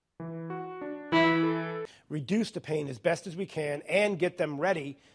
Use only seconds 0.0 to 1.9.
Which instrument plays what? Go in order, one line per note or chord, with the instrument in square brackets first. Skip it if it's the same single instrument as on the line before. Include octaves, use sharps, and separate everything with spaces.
[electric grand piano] E3
F#4
D4
[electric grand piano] E3 [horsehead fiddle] E4
[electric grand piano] A4